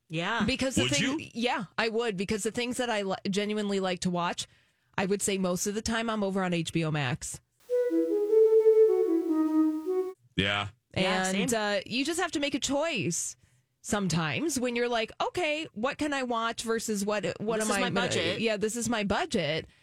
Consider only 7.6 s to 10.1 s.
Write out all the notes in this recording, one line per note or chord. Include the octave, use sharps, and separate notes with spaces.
B4
E4
G#4
A4
A4
A4
A4
F#4
E4
D#4
D#4
F#4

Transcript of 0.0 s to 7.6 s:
yeah. Because the Would thing, you? yeah, I would because the things that I li- genuinely like to watch, I would say most of the time I'm over on HBO Max,